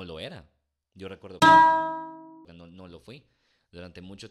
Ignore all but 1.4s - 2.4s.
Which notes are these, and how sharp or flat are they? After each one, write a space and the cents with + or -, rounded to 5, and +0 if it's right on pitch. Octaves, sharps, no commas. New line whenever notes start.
E4 -40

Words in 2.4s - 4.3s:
que no, no lo fui. Durante mucho